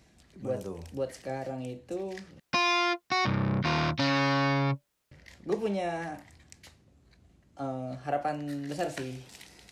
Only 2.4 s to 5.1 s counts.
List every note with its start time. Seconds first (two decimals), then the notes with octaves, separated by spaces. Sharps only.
2.54 F4
3.12 F#4
3.25 C2 G2
3.64 D#2 F4
3.99 C#3 C#4